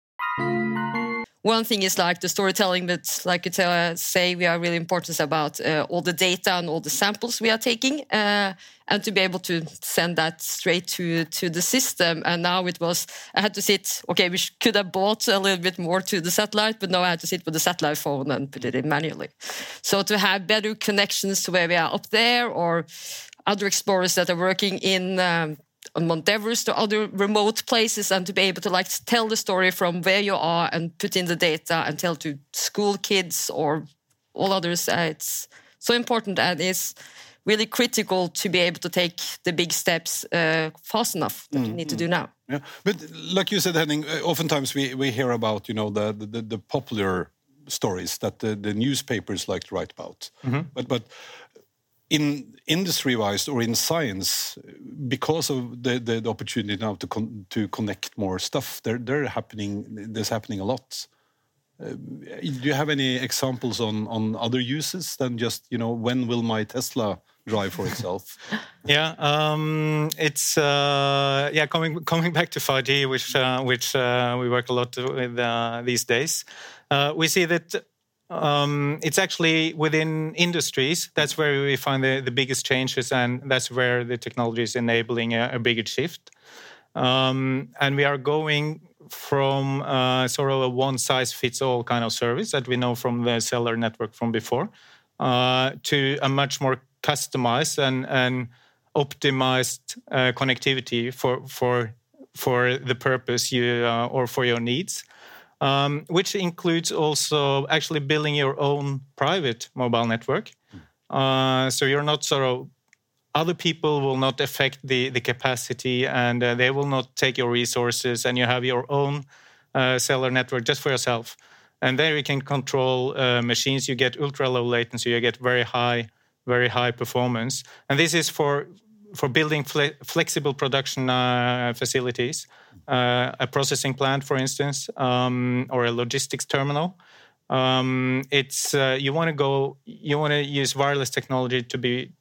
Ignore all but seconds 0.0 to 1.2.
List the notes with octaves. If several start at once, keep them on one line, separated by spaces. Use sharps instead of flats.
B5 C6 D#6 F6 A#6
C#3 A3 F4 F5 B6
A#5 C6 F#6
A#3 A5 C#6 C7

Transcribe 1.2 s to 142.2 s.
one thing is like the storytelling, but like you tell, uh, say, we are really important about uh, all the data and all the samples we are taking, uh, and to be able to send that straight to to the system. And now it was, I had to sit. Okay, we could have bought a little bit more to the satellite, but now I had to sit with the satellite phone and put it in manually. So to have better connections to where we are up there, or other explorers that are working in um, on Mount Everest or other remote places, and to be able to like tell the story from where you are and put in the data and tell to school kids or all others. Uh, it's so important and it's really critical to be able to take the big steps uh, fast enough that mm, you need to do now. Yeah, but like you said, Henning, uh, oftentimes we, we hear about you know the the, the popular stories that the, the newspapers like to write about, mm -hmm. but but in industry wise or in science because of the, the, the opportunity now to con to connect more stuff they're, they're happening there's happening a lot. Uh, do you have any examples on on other uses than just you know when will my tesla drive for itself? Yeah um, it's uh, yeah coming coming back to 5g which uh, which uh, we work a lot with uh, these days. Uh, we see that um, it's actually within industries. That's where we find the, the biggest changes, and that's where the technology is enabling a, a bigger shift. Um, and we are going from uh, sort of a one size fits all kind of service that we know from the cellular network from before uh, to a much more customized and, and optimized uh, connectivity for, for, for the purpose you uh, or for your needs um, which includes also actually building your own private mobile network. Uh, so you're not sort of other people will not affect the the capacity, and uh, they will not take your resources, and you have your own uh, cellular network just for yourself. And there you can control uh, machines. You get ultra low latency. You get very high, very high performance. And this is for for building fle flexible production uh, facilities, uh, a processing plant, for instance, um, or a logistics terminal. Um, it's uh, you want to go, you want to use wireless technology to be